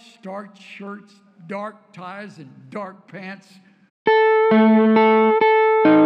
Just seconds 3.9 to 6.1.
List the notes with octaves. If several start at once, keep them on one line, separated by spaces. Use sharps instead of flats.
A4
A3
A4
A4
D#4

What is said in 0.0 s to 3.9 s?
starched shirts, dark ties, and dark pants.